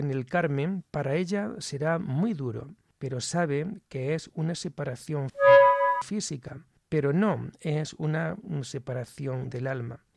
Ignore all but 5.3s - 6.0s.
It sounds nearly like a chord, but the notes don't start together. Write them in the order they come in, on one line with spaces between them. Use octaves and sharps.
C#5 D#6 B5